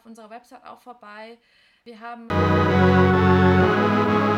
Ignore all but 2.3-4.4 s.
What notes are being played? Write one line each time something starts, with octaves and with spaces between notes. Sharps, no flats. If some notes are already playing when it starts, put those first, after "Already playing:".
Already playing: F#2 D#3 G#3 B4
F#2 C#3 F#3
F#2 C#3 F#3 A4
G#2 E3 G#3 F#4
C#4
B3
B3
G#2 E3 G#3 C#4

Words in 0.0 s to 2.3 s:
unserer Website auch vorbei. Wir haben